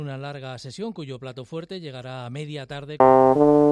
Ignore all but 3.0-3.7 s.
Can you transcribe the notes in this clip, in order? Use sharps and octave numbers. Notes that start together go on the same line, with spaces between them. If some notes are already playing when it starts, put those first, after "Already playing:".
Already playing: C3
D3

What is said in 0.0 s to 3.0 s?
una larga sesión cuyo plato fuerte llegará a media tarde